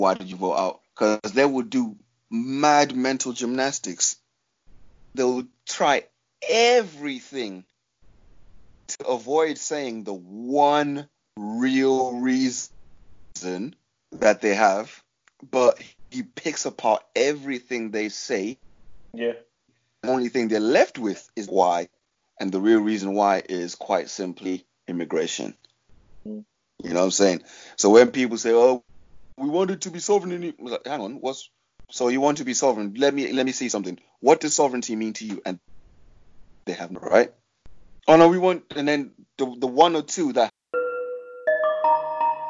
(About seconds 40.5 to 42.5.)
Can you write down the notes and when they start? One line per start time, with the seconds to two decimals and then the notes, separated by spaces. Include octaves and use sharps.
40.74 B4
41.47 D#5
41.64 D6
41.84 A#5
42.21 A#5